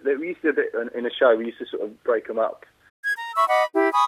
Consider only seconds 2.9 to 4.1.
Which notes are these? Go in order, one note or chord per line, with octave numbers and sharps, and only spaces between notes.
G#6
A#5
E5 B5 C#6 E6
D#5 F#5 B5 D6
E4 G4
G#5 B5 C#6 D#6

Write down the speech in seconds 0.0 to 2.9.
There, we used to do a bit in, a show. We used to sort of break them up,